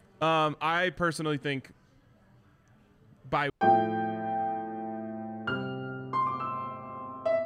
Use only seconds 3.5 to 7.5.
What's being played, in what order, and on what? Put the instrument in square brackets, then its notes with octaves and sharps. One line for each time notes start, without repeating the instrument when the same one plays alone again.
[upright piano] A2 F3 A3 G5
C3 G3 F6
C6
D6
E6
E5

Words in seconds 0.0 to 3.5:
Um, I personally think bye